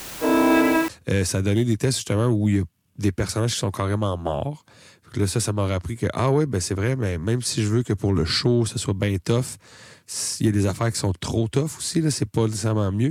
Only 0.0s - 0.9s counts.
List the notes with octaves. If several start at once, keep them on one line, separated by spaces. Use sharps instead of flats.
D3 D#3 C4 E4